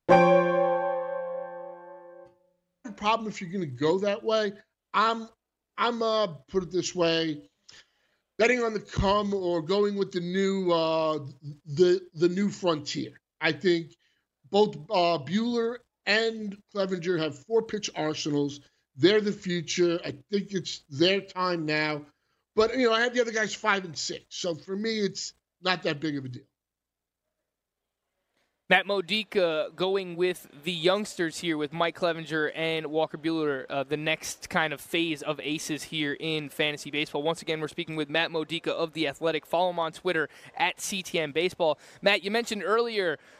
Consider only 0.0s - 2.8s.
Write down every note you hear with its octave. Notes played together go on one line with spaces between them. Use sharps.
F3 C5 C#5 G5 D7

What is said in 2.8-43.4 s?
have a problem if you're going to go that way. I'm, I'm uh, put it this way, betting on the come or going with the new, uh, the the new frontier. I think both uh, Buehler and Clevinger have four pitch arsenals. They're the future. I think it's their time now. But you know, I have the other guys five and six. So for me, it's not that big of a deal. Matt Modica going with the youngsters here with Mike Clevinger and Walker Buehler, uh, the next kind of phase of aces here in fantasy baseball. Once again, we're speaking with Matt Modica of The Athletic. Follow him on Twitter at CTM Baseball. Matt, you mentioned earlier